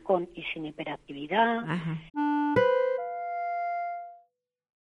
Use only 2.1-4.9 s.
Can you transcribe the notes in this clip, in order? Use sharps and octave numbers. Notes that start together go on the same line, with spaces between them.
D4
B4 C5
F5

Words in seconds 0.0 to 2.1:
con y sin hiperactividad. Ajá.